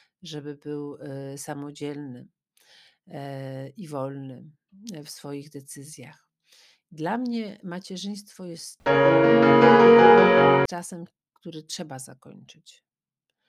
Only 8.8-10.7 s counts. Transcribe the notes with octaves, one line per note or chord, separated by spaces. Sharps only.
C#3 A#4 C#5
E3
A#3
C#3
A#3 G#4 B4
F#3 A#4
F#3 G#4 B4
F#3 A#4 C#5
C#3